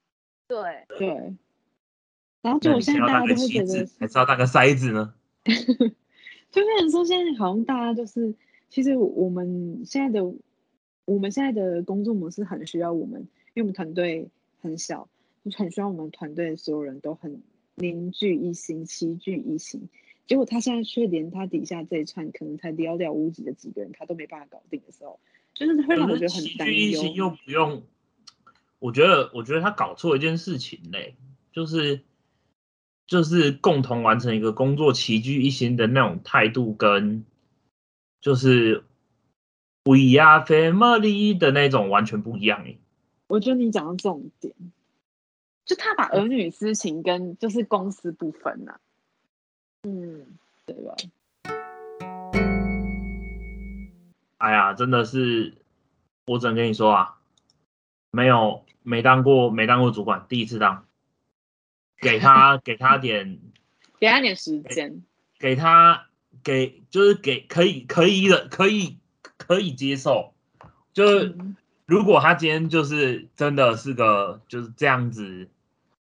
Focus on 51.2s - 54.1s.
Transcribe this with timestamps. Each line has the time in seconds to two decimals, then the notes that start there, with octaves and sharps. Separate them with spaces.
51.45 F#4 A4
52.00 F#3
52.33 A1 F3 G3 A3 F#4 C#7